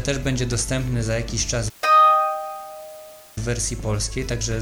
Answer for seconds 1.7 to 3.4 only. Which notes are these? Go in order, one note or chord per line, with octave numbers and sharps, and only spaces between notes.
D#5 G5 D#6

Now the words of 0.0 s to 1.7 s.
też będzie dostępny za jakiś czas